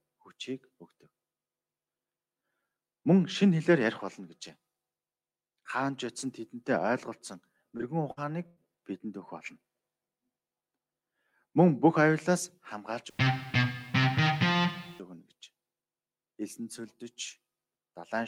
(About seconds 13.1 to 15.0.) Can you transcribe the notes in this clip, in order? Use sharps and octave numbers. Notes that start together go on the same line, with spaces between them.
C3
B2
C3
D#3
F3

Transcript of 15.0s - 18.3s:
өгнө гэж. Элсэн цөлдөж, далайн